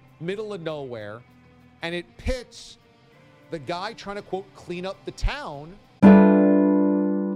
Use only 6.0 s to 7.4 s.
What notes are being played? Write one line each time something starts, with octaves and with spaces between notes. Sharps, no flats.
G3 D4 F4 A4 B4 E5